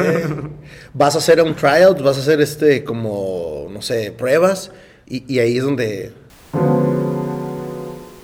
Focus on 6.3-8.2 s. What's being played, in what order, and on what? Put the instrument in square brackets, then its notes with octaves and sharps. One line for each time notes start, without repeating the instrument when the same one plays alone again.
[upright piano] D3 F3 F#3 G#3 B3 C#4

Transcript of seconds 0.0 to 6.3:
Vas a hacer un tryout, vas a hacer este como, no sé, pruebas y, y ahí es donde...